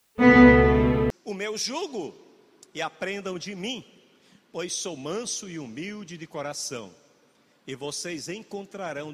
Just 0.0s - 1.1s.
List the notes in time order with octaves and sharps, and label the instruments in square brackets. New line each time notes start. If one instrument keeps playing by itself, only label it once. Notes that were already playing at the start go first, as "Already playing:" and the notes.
[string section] C#2 B2 A3 [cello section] B3